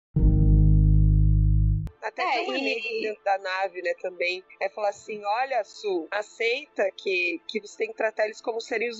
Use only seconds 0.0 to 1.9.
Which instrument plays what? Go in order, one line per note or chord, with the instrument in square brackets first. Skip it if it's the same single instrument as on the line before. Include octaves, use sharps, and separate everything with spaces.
[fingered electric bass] G#1 D#3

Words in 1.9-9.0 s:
Até é, tem um e... dentro da nave, né, também. É falar assim: olha, Su, aceita que, que você tem que tratar eles como seres